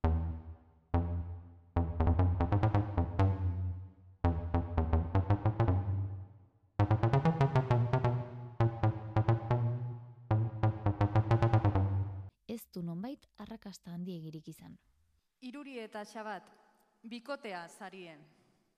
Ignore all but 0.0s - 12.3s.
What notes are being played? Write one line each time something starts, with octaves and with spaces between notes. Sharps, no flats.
E2
F2
F2
E2
E2
F2
F#2
F2
F2
G#2
A2
G#2
F2
G2
F#2
F2
F#2
F2
E2
F2
E2
E2
F2
G2
G#2
A2
A#2
F#2
G2
G#2
A2
A#2
C#3
E3
C#3
C3
B2
A#2
B2
C3
B2
A#2
A2
A2
A#2
B2
A#2
B2
A2
A#2
A2
G#2
G#2
A2
A#2
A#2
A2
G#2
G2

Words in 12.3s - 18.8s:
ez du nonbait arrakasta handiegirik izan. Iruri eta xabat, bikotea zarien.